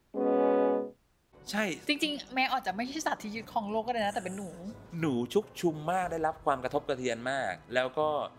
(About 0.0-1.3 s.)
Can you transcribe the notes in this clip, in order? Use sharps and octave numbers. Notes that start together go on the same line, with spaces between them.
B2 G#3 B3 C#4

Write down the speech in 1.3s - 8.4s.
ใช่ จริงๆ แมวอาจจะไม่ใช่สัตว์ที่ยึดครองโลกก็ได้นะ แต่เป็นหนูหนูชุกชุมมากได้รับความกระทบกระเทือนมาก แล้วก็